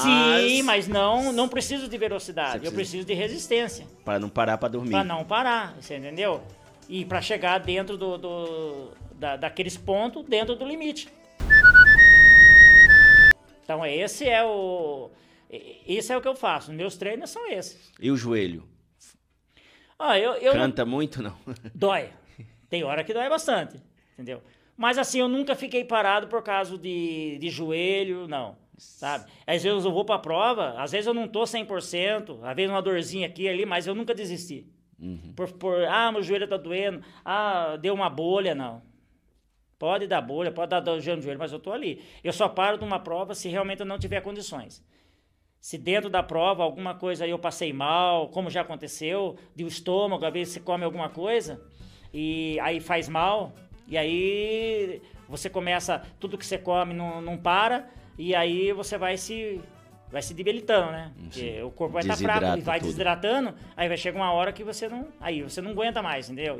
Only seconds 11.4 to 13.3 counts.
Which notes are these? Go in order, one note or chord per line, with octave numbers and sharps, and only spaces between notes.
A6
F#6
F#6
A6
A#6
A6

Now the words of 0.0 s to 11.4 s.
Sim, mas não, não preciso de velocidade. Você Eu precisa- preciso de resistência. Pra não parar pra dormir. Para não parar, você entendeu? E para chegar dentro do, do- da, daqueles pontos, dentro do limite.